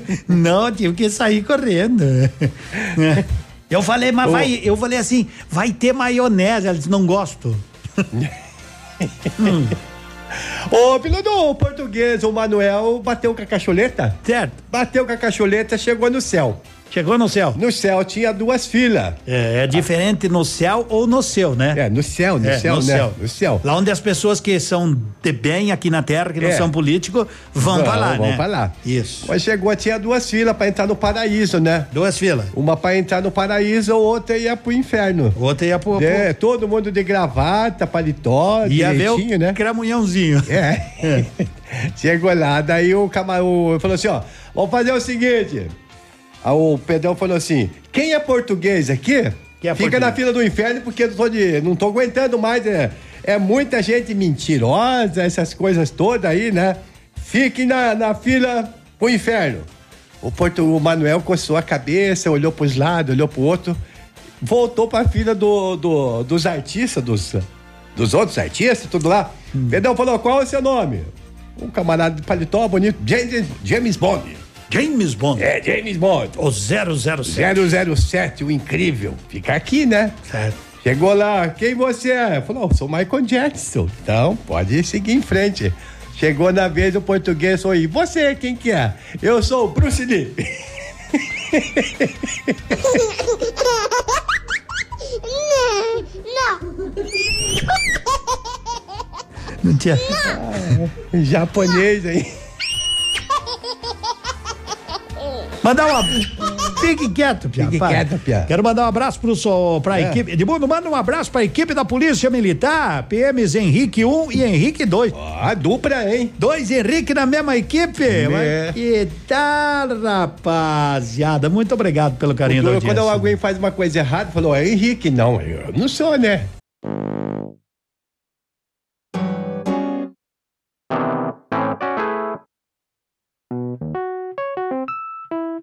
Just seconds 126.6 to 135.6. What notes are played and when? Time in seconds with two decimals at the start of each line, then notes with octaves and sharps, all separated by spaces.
126.84 G#1
129.14 G2 E3 F#3 G4 B4 C#5
129.66 G3 B3 C#4 F4 F#4 G#4
130.90 C3 D#3 E3 B3 D4
131.52 A2 E3 C4 C#4 G5
131.81 C#4 F#4 D5
131.97 A3 E4 G#4 B4
133.51 B2
133.81 D#2
133.95 F#4
134.38 C#5
134.57 F#4
134.71 C4
134.88 E6
135.31 E4